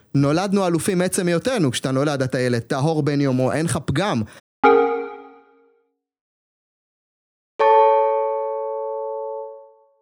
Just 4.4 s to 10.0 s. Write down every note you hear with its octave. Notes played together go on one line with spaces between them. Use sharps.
C#4 G#4 A#4 F#5 G5
A4 C#5 A5 C#6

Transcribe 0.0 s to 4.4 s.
נולדנו אלופים מעצם היותנו, כשאתה נולד אתה ילד טהור בן יומו, אין לך פגם.